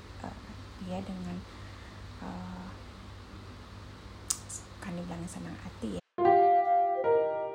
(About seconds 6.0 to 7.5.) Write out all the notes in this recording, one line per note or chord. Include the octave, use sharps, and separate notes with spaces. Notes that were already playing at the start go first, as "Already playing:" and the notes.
F4
G4 F5
F5
C5
A#4 D#5